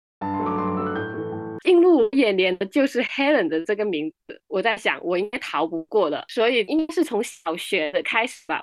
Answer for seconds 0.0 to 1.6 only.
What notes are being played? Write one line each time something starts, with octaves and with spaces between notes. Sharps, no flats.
G2 A5
C6
F#3 A3
D6
G2 C6
D6
F#3 A3 E6
F#6
A2 G6
E3 A3
A2